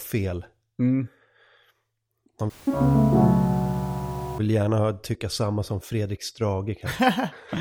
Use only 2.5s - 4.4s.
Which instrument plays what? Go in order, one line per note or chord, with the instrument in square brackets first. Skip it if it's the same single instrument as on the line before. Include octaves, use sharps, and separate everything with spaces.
[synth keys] C#4
[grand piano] C#2
[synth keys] B3
A3
[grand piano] B2 F#3 [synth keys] A3